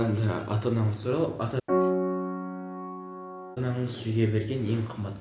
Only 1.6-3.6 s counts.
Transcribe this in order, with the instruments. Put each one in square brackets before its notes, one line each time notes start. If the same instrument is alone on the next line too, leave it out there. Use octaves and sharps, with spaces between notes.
[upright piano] F#3 C#4 F#4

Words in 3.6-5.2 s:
анаңыз сізге берген ең қымбат